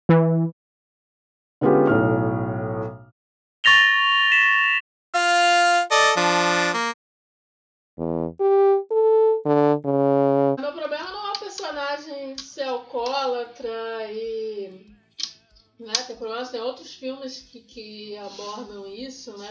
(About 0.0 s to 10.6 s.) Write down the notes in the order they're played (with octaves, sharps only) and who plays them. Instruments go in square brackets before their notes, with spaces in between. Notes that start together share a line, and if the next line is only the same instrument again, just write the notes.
[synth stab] E3
[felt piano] D3 G#3 B3 C#4 F4 G4
B1 A2 F6
[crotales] C#6 A6 A#6 F7 G7
B6 E7
[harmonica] F4 F5
A4 D5 D#5
F3 D4
A#3
[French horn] E2
G4
A4
D3
C#3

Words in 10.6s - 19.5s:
Meu problema não é o personagem ser alcoólatra e. Né, tem problemas, tem outros filmes que, que abordam isso, né?